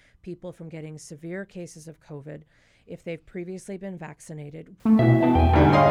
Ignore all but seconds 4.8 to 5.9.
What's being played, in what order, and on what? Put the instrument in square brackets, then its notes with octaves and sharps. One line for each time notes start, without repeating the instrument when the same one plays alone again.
[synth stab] A3
[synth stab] B2 E3 [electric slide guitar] E5
[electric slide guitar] B3 B4 A5
[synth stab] E2 [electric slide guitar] G5 G#5
[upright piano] D2 G#2 G3
[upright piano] C#5 D#5 F5 [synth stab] C6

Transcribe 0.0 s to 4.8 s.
people from getting severe cases of covid. If they've previously been vaccinated